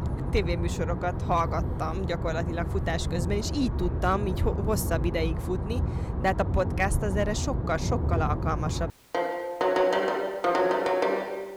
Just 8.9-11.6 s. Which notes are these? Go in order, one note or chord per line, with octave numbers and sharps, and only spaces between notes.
F3
F#3
F#3
G3
G3
F3
F#3
G3
F#3
G3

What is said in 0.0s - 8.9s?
tévéműsorokat hallgattam gyakorlatilag futás közben, és így tudtam így ho- hosszabb ideig futni, de hát a podcast az erre sokkal, sokkal alkalmasabb.